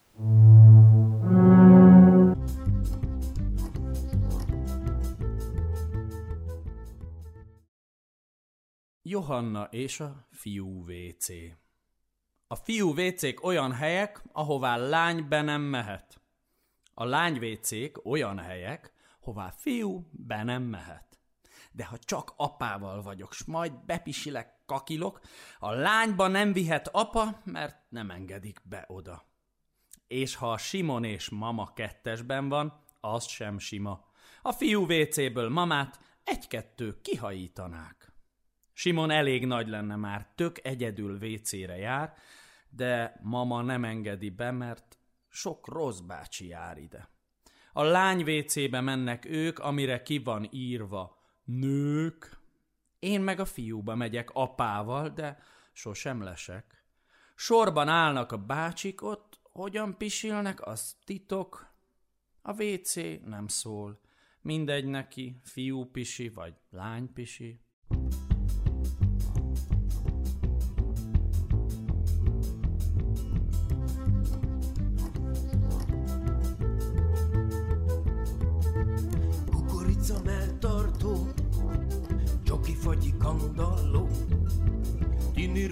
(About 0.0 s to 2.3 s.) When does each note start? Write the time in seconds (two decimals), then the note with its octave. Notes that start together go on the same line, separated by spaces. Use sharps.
0.16 A2
1.25 F#2 C3 F#3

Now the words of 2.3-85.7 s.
Johanna és a fiú WC A fiú WC-k olyan helyek, ahová lány be nem mehet. A lány wc olyan helyek, hová fiú be nem mehet. De ha csak apával vagyok, s majd bepisilek, kakilok, a lányba nem vihet apa, mert nem engedik be oda. És ha a Simon és mama kettesben van, az sem sima. A fiú WC-ből mamát egy-kettő kihajítanák. Simon elég nagy lenne már, tök egyedül vécére jár, de mama nem engedi be, mert sok rossz bácsi jár ide. A lány vécébe mennek ők, amire ki van írva nők. Én meg a fiúba megyek apával, de sosem lesek. Sorban állnak a bácsik ott, hogyan pisilnek, az titok. A WC nem szól. Mindegy neki, fiú pisi vagy lány pisi. Tini